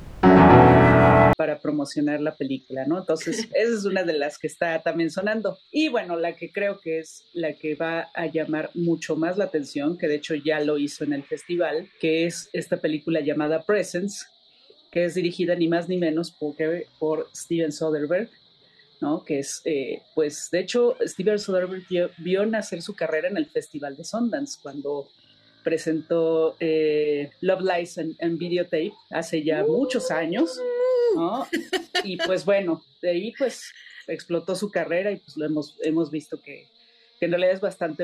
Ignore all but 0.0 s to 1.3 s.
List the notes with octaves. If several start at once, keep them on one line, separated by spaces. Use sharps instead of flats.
F#2 F#3 G3 D4 A4 E5
E2 E3
B1 B2